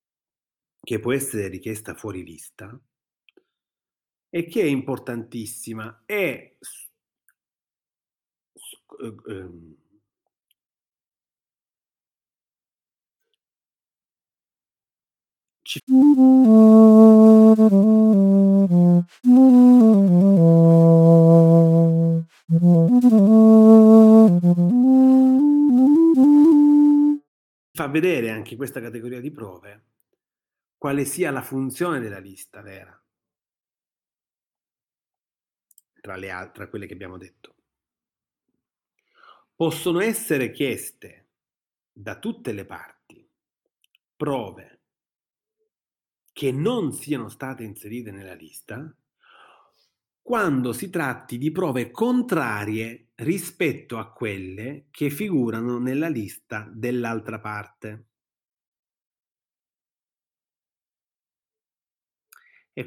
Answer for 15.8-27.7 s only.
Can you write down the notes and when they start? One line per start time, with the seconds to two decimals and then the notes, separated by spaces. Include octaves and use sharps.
15.89 C4
16.02 D4
16.16 C4
16.45 A3
17.57 A3
17.70 G3
17.83 A3
18.13 G3
18.69 F3
19.25 B3
19.37 C4
19.50 B3
19.81 A3
19.94 G3
20.08 F3
20.21 G3
20.37 E3
22.49 E3
22.60 F3
22.75 E3
22.89 B3
23.02 B3
23.10 A3
23.19 G3
23.27 A3
24.28 F3
24.42 F3
24.56 F3
24.71 B3
24.84 C4
25.40 D4
25.70 B3
25.78 C4
25.87 D4
25.96 E4
26.15 C4
26.24 D4
26.45 E4
26.52 D4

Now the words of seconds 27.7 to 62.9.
fa vedere anche questa categoria di prove quale sia la funzione della lista vera tra, le altre, tra quelle che abbiamo detto. Possono essere chieste da tutte le parti prove che non siano state inserite nella lista quando si tratti di prove contrarie rispetto a quelle che figurano nella lista dell'altra parte. E